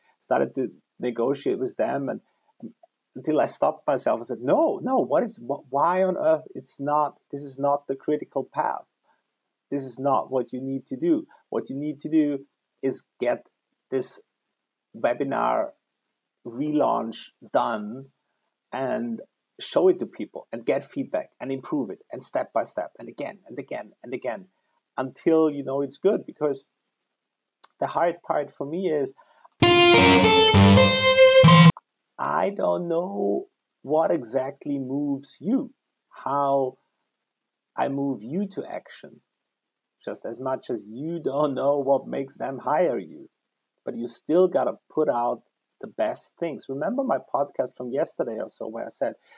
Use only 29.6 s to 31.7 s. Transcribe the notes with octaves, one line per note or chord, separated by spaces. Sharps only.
F4
C#4 A#4
A4
G2
C5
E3 C6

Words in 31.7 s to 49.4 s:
I don't know what exactly moves you. how I move you to action, just as much as you don't know what makes them hire you. But you still got to put out the best things. Remember my podcast from yesterday or so, where I said